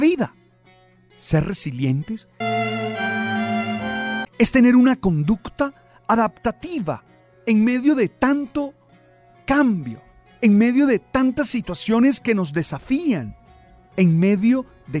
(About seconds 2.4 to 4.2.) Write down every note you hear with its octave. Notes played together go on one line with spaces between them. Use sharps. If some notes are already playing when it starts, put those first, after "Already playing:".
Already playing: A#2 A3 F5
A2 G3 G5
F5
D2 C3 F3 G5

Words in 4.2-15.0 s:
es tener una conducta adaptativa en medio de tanto cambio, en medio de tantas situaciones que nos desafían, en medio de